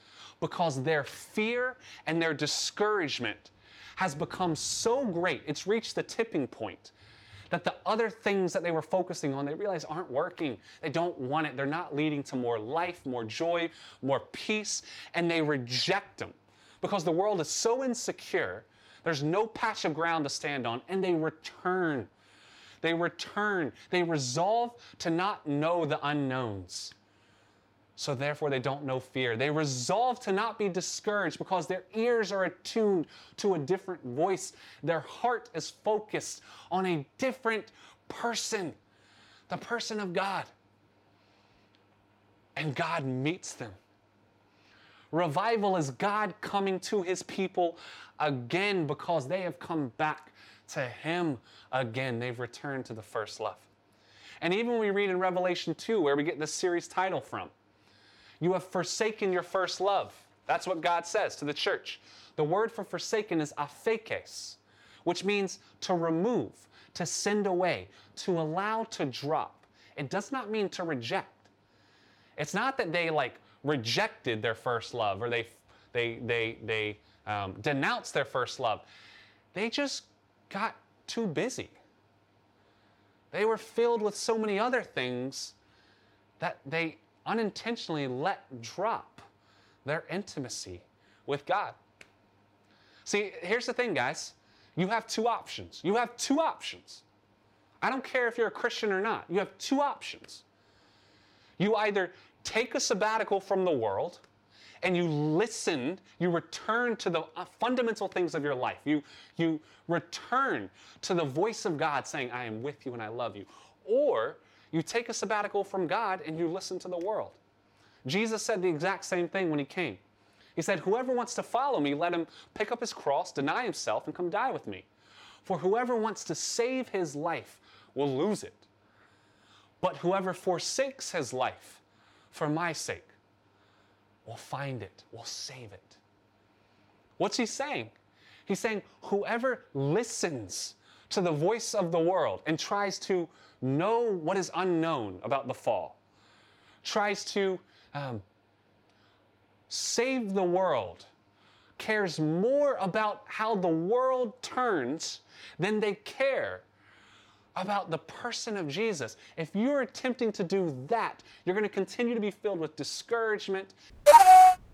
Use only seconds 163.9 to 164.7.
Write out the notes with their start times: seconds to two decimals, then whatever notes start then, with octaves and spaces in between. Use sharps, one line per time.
164.07 D5
164.13 A#5
164.19 G5
164.25 F#5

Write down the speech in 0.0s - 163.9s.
because their fear and their discouragement has become so great, it's reached the tipping point that the other things that they were focusing on, they realize aren't working. They don't want it. They're not leading to more life, more joy, more peace, and they reject them because the world is so insecure. There's no patch of ground to stand on, and they return they return. They resolve to not know the unknowns. So therefore, they don't know fear. They resolve to not be discouraged because their ears are attuned to a different voice. Their heart is focused on a different person, the person of God. And God meets them. Revival is God coming to his people again because they have come back to Him again. They've returned to the first love. And even when we read in Revelation 2, where we get this series title from, you have forsaken your first love. That's what God says to the church. The word for forsaken is aphekes, which means to remove, to send away, to allow to drop. It does not mean to reject. It's not that they like rejected their first love or they they they they um, denounced their first love. They just got too busy. They were filled with so many other things that they unintentionally let drop their intimacy with God. See, here's the thing, guys. You have two options. You have two options. I don't care if you're a Christian or not. You have two options. You either take a sabbatical from the world and you listen, you return to the uh, fundamental things of your life. You, you return to the voice of God saying, I am with you and I love you. Or you take a sabbatical from God and you listen to the world. Jesus said the exact same thing when he came. He said, Whoever wants to follow me, let him pick up his cross, deny himself, and come die with me. For whoever wants to save his life will lose it. But whoever forsakes his life for my sake will find it, will save it. What's he saying? He's saying, whoever listens to the voice of the world and tries to know what is unknown about the fall, tries to um, save the world, cares more about how the world turns than they care about the person of Jesus. If you're attempting to do that, you're going to continue to be filled with discouragement